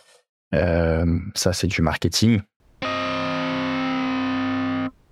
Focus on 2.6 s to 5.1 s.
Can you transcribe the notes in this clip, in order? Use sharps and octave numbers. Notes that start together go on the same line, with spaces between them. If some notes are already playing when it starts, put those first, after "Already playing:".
C4 D#5